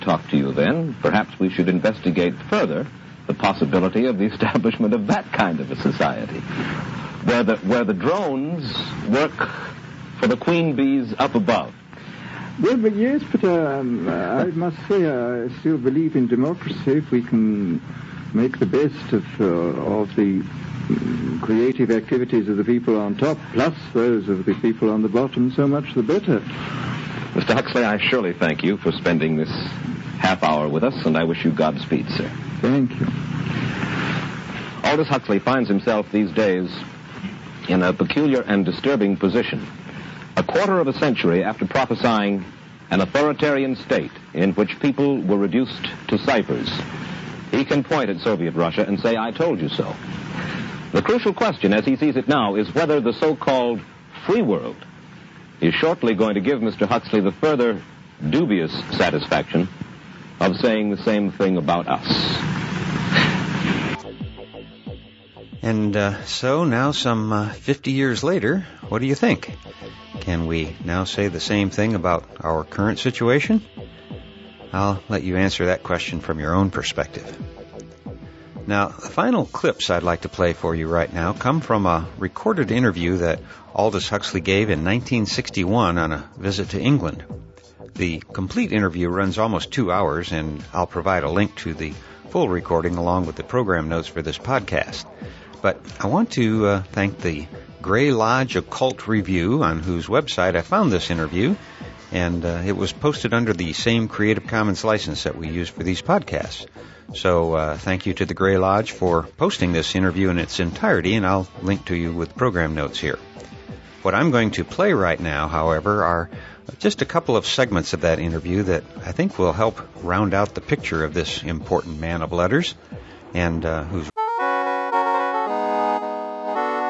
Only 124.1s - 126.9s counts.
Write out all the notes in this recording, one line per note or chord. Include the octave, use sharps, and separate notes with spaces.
A4
A#4
C#4 F#4 B4
B4
C#4 F#4 A#4
A#4
C5
B4
A4
G#3 B3 D#4 G#4
G#3 B3 D#4
G#4
B3 D4 F#4 A4